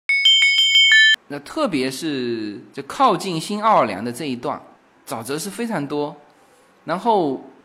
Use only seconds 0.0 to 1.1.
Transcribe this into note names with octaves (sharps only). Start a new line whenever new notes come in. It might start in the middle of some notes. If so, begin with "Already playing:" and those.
C#7
G7
C#7
G7
G7
A6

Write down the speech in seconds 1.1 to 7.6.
那特别是这靠近新奥尔良的这一段，沼泽是非常多。然后